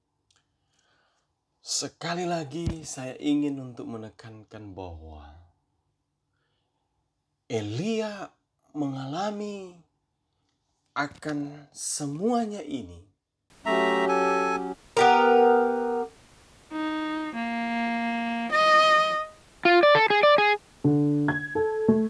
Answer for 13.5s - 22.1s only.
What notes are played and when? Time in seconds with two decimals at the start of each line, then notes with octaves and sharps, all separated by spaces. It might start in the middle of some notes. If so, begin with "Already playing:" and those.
13.66 F#3 A3 C#4 G4 E5 A#5
14.08 A4 G#5
14.97 B3 G4 A#4
16.72 D#4
17.35 A#3
18.52 D#5
19.65 F4
19.83 D5
19.95 A4
20.10 G#4
20.23 D5
20.38 G#4
20.84 D3
21.28 G#6
21.55 A4
21.88 A3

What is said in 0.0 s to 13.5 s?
Sekali lagi, saya ingin untuk menekankan bahwa Elia mengalami akan semuanya ini